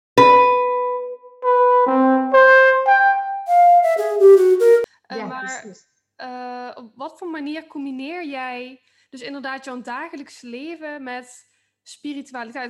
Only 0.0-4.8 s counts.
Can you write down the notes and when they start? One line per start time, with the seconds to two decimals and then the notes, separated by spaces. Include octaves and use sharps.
0.18 B4
1.43 B4
1.86 C4
2.33 C5
2.86 G5
3.48 F5
3.83 E5
3.98 G#4
4.20 G4
4.37 F#4
4.60 A#4